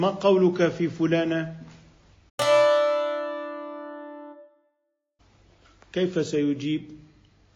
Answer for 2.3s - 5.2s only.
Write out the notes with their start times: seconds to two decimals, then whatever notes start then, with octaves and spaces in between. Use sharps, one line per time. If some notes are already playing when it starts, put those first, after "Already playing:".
2.39 D4 E4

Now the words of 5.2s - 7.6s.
كيف سيجيب؟